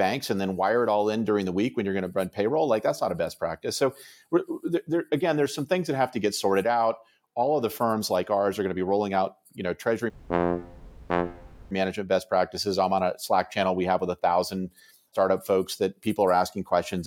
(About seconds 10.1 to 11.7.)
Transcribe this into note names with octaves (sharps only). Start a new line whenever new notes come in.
F2
F2